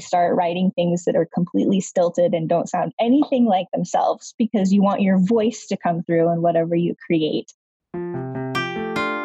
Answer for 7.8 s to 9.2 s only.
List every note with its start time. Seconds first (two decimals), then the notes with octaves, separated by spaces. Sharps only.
7.94 F3
8.14 C3
8.35 C3
8.55 F3 G4
8.76 A3
8.96 D4 F4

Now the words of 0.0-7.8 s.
start writing things that are completely stilted and don't sound anything like themselves because you want your voice to come through in whatever you create.